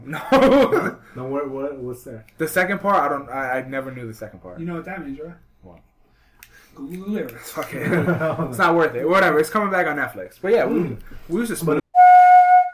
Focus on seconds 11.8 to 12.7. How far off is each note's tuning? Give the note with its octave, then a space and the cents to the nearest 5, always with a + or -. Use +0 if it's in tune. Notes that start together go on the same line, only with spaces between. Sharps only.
F#5 -35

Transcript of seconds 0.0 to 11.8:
No. No, what, what, what's that? the second part, I don't. I, I never knew the second part. You know what that means, right? What? Google the lyrics. Fuck it. it's not worth it. Whatever. It's coming back on Netflix. But yeah, we, we used to spoon.